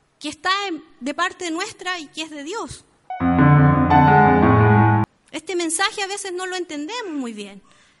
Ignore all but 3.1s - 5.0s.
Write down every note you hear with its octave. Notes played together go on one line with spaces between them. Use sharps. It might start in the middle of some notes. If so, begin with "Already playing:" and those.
Already playing: F#5
F2
D3
F2
F2
D3 F#5 A5
G#3
F2
A2
G#3
G#3